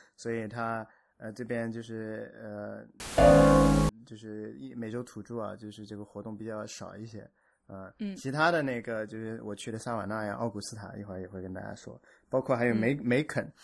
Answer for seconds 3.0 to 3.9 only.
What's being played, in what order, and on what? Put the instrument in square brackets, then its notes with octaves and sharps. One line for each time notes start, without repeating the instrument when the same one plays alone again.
[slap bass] G#1 [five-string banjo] B3 D5 F5 [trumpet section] C#4 [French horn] C5